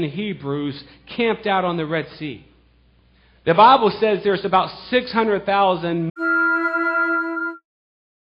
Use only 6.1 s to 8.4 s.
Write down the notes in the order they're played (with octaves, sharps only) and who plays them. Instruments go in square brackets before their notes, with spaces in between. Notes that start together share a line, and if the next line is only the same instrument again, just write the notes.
[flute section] E4 F6